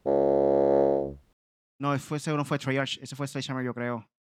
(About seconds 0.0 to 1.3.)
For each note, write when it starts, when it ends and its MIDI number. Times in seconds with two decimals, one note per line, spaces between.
0.06 1.13 37